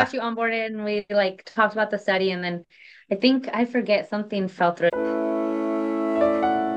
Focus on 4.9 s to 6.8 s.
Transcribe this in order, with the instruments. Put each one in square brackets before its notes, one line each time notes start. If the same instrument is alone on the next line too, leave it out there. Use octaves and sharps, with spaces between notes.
[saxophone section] A3 C#4 E4 [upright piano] B4
[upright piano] E5
D5
F#5